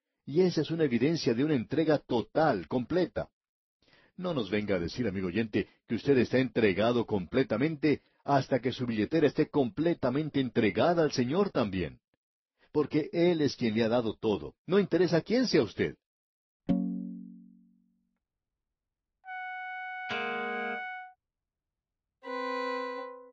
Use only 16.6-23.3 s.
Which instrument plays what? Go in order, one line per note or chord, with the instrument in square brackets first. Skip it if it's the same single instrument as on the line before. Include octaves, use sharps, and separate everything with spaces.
[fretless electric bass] F#3 A#3 C#4
[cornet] F#5
[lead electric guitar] G#3 A#3
[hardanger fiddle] C4 B4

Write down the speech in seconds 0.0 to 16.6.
Y esa es una evidencia de una entrega total, completa. No nos venga a decir, amigo oyente, que usted está entregado completamente hasta que su billetera esté completamente entregada al Señor también. Porque Él es quien le ha dado todo. No interesa quién sea usted.